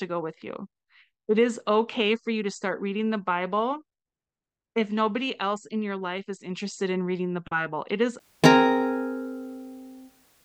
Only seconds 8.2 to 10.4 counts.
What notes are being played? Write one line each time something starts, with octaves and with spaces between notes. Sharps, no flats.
C4 G#4 A#4 A#5